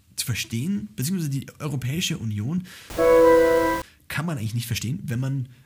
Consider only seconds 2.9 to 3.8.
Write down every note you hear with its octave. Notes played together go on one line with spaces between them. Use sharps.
E4 B4 C#5
C5 B5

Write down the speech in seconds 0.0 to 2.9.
zu verstehen, beziehungsweise die Europäische Union